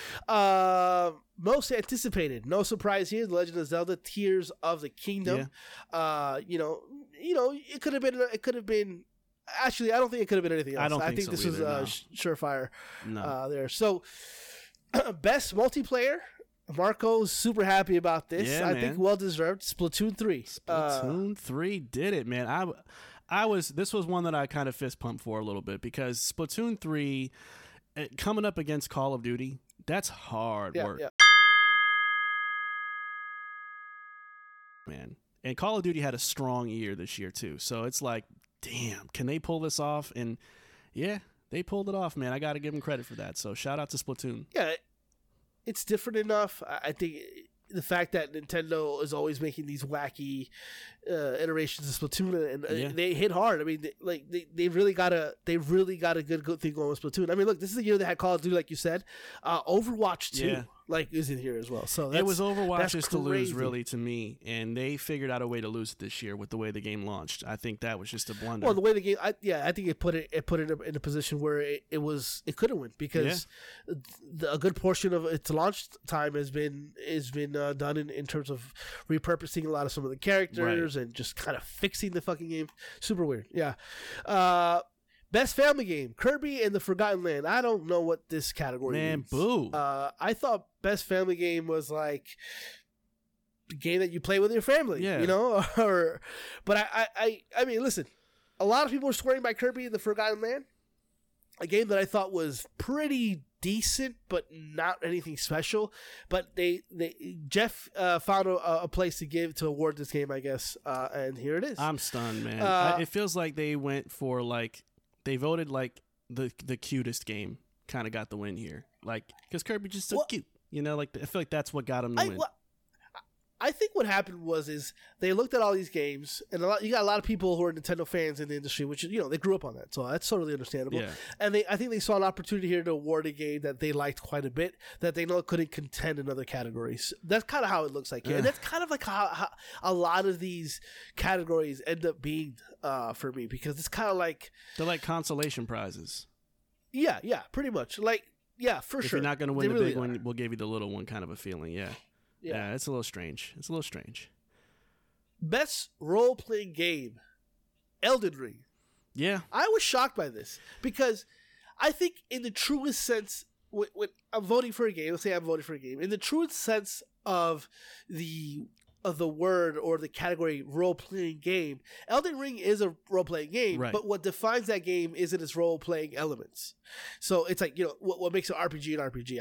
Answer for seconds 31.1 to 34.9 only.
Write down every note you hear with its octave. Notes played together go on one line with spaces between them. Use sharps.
D#6 G#6 C7 G7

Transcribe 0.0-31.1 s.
Uh, most anticipated, no surprise here. The Legend of Zelda: Tears of the Kingdom. Uh, you know, you know, it could have been. It could have been. Actually, I don't think it could have been anything else. I don't think so this was either, uh, no. sh- surefire No. uh, there. So, best multiplayer. Marco's super happy about this. Yeah, I man. think well deserved. Splatoon three. Uh, three did it, man. I, I was. This was one that I kind of fist pumped for a little bit because Splatoon three, eh, coming up against Call of Duty, that's hard Yeah, work, yeah.